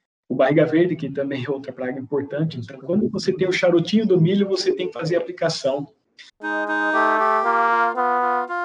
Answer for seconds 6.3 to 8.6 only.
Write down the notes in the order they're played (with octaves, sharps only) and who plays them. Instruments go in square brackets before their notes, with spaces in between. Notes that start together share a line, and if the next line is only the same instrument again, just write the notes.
[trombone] G#3 [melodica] D#4
[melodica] D#4
[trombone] A3 [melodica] G4
[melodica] G4
[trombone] A#3 [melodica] F4
[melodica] F4
[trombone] B3 [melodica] F4
[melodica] F4
F4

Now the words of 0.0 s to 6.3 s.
o barriga verde, que também é outra praga importante. Então, quando você tem o charutinho do milho, você tem que fazer a aplicação